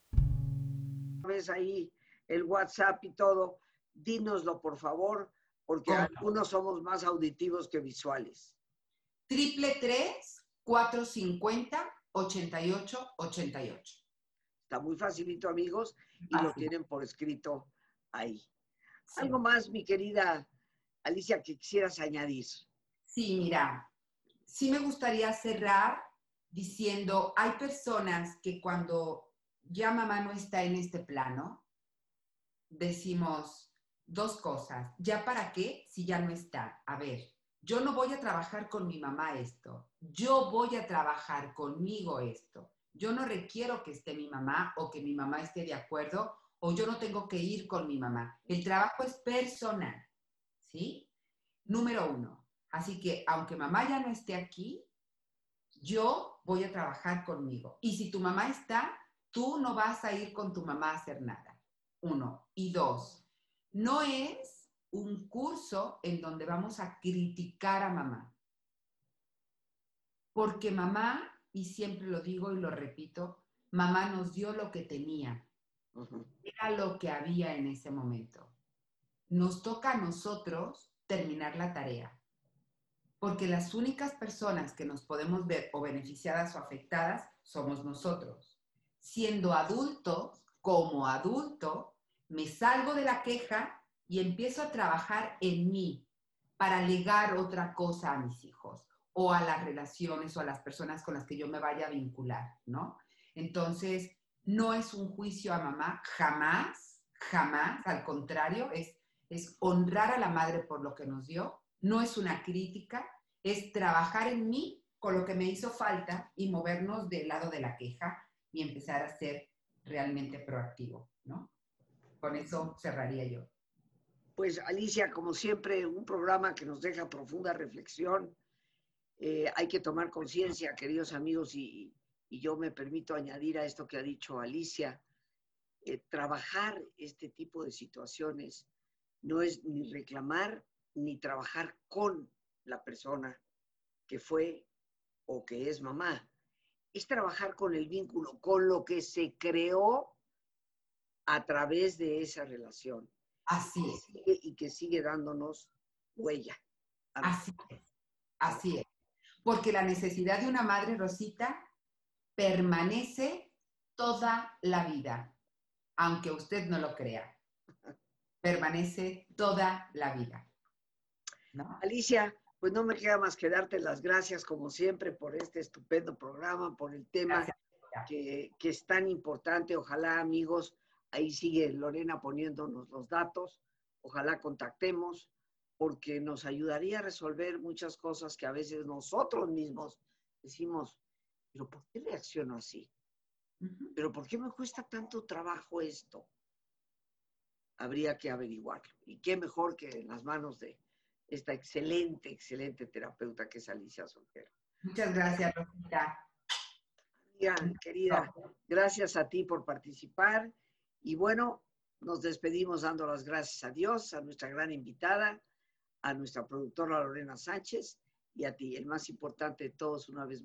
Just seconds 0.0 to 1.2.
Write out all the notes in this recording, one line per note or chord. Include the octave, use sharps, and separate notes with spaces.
A#2 C#3